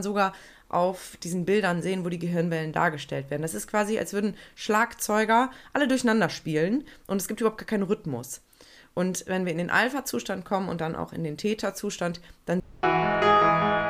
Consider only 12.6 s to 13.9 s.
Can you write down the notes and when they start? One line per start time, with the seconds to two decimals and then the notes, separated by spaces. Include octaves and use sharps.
12.83 E3 F#4
13.02 G#2
13.22 G#2 G#4
13.42 E3
13.62 G#2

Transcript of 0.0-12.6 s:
sogar auf diesen Bildern sehen, wo die Gehirnwellen dargestellt werden. Das ist quasi, als würden Schlagzeuger alle durcheinander spielen und es gibt überhaupt gar keinen Rhythmus. Und wenn wir in den Alpha-Zustand kommen und dann auch in den Theta-Zustand, dann